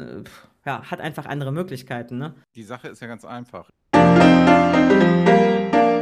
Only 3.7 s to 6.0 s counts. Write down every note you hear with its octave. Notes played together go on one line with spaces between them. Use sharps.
F2 C3 F3 A#3 D4
F4
C4 D#4
D4 F4
C4 D#4
G3
F3
G3 A#3
A#3 D4